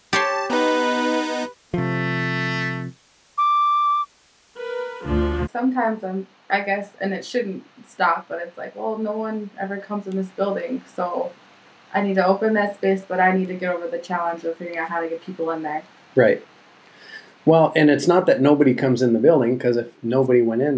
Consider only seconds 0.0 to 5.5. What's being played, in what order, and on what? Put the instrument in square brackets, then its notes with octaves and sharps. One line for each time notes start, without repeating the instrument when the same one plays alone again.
[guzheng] G4 C#5 C6 [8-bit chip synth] A5
[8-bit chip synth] B3 D#4 [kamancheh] B4
[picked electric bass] C3 F3 [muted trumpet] A3
[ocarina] D6
[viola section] A#4 B4
[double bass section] D2 [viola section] F3 D4